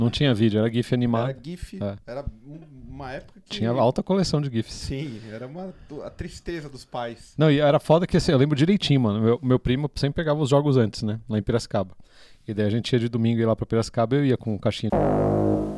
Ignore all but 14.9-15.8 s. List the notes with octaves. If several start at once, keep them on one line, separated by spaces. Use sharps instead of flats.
G#1